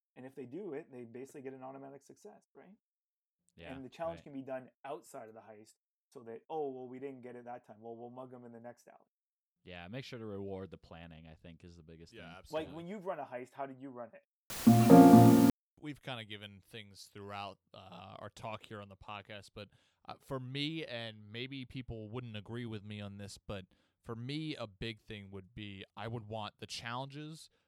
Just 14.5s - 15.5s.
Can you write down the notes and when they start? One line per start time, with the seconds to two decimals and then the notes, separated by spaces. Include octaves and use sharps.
14.67 A#2
14.89 F3 A#3 C#4
15.13 A#2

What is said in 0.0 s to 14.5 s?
and if they do it, they basically get an automatic success, right? yeah, and the challenge right. can be done outside of the heist, so that oh well, we didn't get it that time. Well, we'll mug them in the next alley. Yeah, make sure to reward the planning. I think is the biggest Yeah, thing. absolutely. Like when you've run a heist, how did you run it?